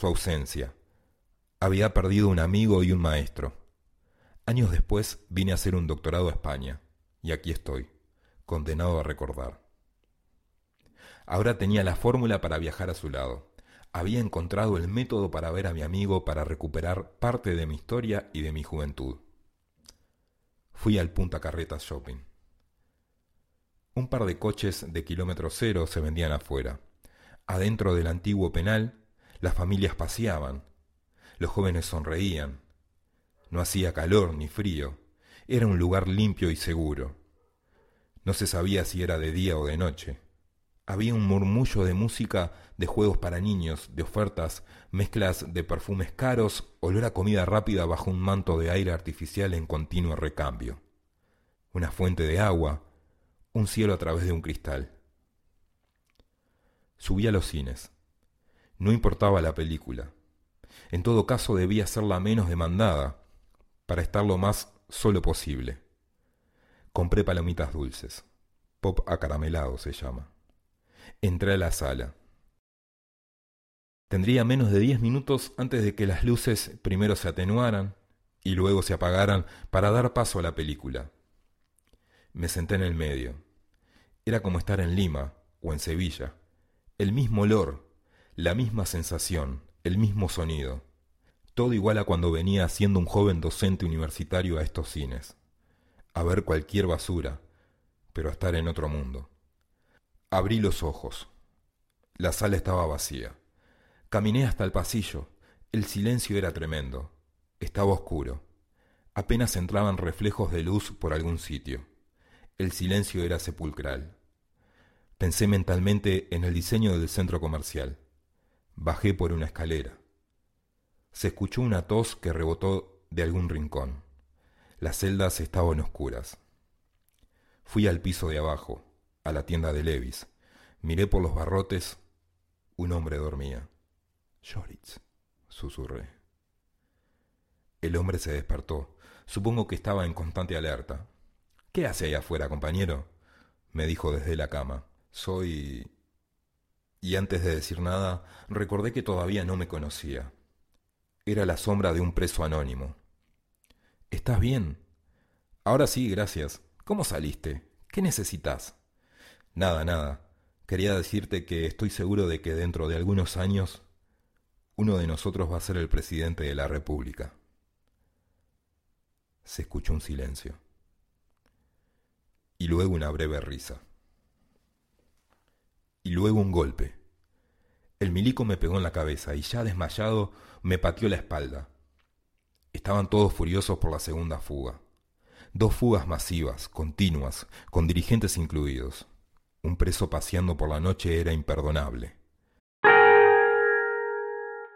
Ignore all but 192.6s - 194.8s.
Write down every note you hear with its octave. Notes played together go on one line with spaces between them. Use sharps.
G#4 A#4 G5